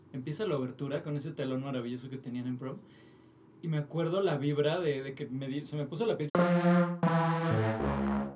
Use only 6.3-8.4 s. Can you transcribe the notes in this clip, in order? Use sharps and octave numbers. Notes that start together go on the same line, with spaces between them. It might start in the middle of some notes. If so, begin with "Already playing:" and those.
F3
E3
A2
C#2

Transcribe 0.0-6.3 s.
empieza la obertura con ese telón maravilloso que tenían en Prom. Y me acuerdo la vibra de, de que me di- se me puso la piel